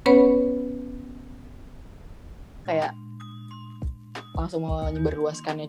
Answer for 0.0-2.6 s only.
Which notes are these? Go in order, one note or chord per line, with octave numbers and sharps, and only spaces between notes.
B3 C#4 B4 C#5 F#5 B5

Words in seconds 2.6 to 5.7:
kayak langsung menyebarluaskannya